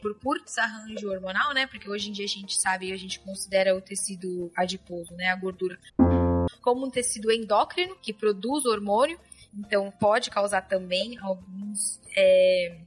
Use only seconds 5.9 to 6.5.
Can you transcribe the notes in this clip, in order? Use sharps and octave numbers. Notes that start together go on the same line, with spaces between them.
F2